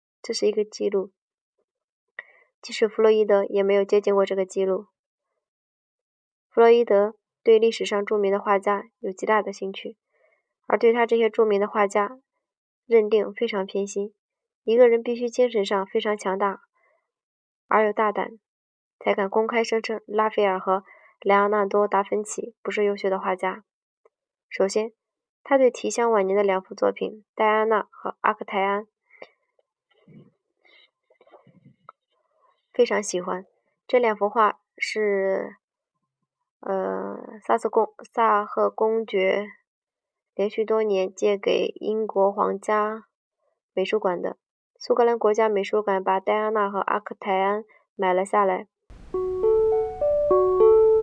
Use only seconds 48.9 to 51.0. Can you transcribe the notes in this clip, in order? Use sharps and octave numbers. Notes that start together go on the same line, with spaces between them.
F#4
A4
F#5
D5
F#4
A4